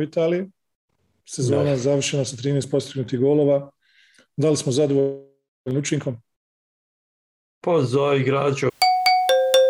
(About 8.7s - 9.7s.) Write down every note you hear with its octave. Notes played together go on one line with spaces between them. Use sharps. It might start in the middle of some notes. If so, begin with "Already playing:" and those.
F#5
F#5
C5
C5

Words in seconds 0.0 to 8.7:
u Italiji, sezona da. završena sa 13 postignutih golova. Da li smo zadovoljni učinkom? Pa za igrača